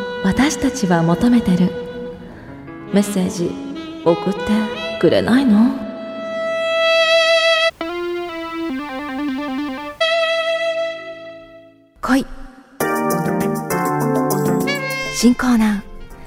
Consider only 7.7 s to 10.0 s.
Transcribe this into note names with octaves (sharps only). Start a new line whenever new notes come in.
E4
F4
E4
C4
D4
C4
D4
C4
D4
C4
D4
C4
D4
C4
D4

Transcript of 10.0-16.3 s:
恋新コーナー